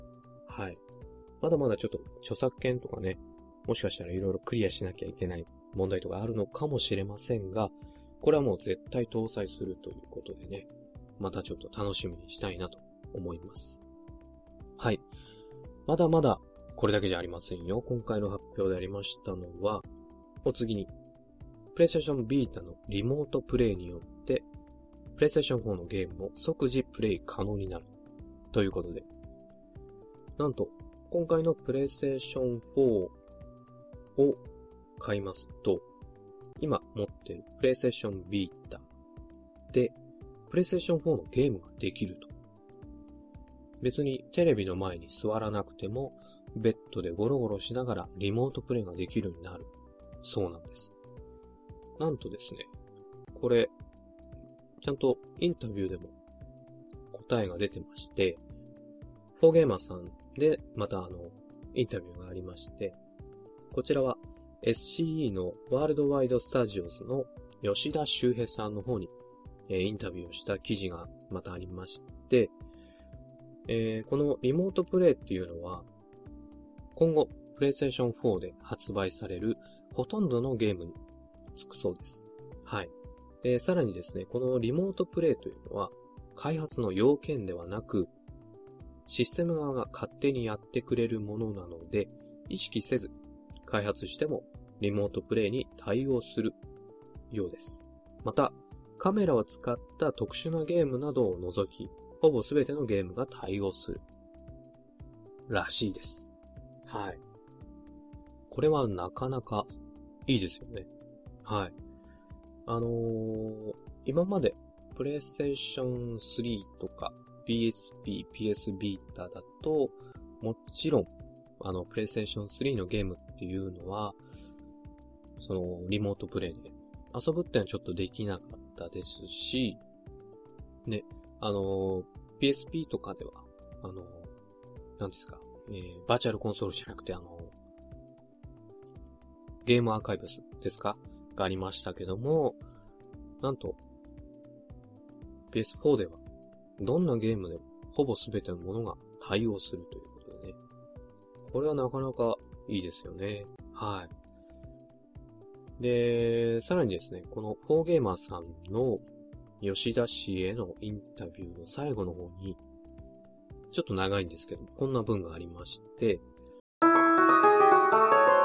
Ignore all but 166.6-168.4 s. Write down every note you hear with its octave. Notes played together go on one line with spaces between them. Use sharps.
E4
C#6
F#4
D#5
G#4
G4
F#4
A3
C#5
C5